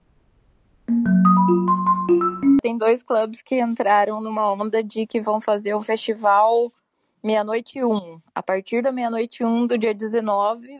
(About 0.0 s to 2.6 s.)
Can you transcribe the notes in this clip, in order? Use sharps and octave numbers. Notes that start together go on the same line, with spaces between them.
A#3
F#3
D#6
B5
F4
C6
C6
F4
E6
C#4